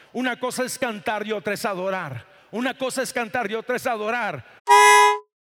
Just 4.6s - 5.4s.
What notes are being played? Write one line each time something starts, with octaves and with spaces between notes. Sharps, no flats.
G#4 B5